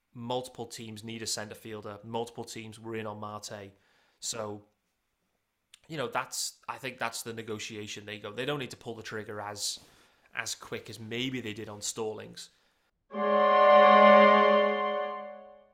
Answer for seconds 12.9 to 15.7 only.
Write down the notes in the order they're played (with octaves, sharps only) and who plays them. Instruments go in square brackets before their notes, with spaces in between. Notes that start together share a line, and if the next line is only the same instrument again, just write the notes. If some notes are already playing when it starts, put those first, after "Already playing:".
[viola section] G#3 C#5 D5 F#5 C6